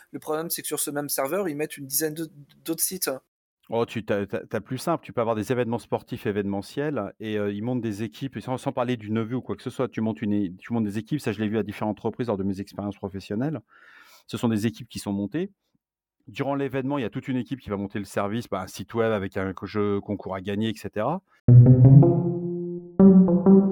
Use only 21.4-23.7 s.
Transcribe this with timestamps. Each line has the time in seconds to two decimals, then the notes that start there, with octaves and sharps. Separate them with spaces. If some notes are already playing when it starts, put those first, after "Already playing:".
21.48 B2
21.66 C3
21.84 C#3
21.94 E3
22.02 F3
22.99 G3
23.10 F#3
23.28 F3
23.46 G3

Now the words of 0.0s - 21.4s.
Le problème c'est que sur ce même serveur ils mettent une dizaine d'autres sites. Oh, tu as, plus simple. Tu peux avoir des événements sportifs événementiels et euh, ils montent des équipes sans, parler du neveu ou quoi que ce soit. Tu montes une, tu montes des équipes. Ça, je l'ai vu à différentes reprises lors de mes expériences professionnelles. Ce sont des équipes qui sont montées. Durant l'événement, il y a toute une équipe qui va monter le service, bah, un site web avec un jeu concours à gagner, etc.